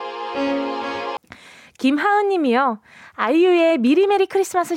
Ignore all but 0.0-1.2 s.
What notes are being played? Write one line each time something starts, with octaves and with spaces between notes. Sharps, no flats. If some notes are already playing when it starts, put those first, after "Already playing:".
Already playing: A#3 F4 G#4 C5
C#4
C#4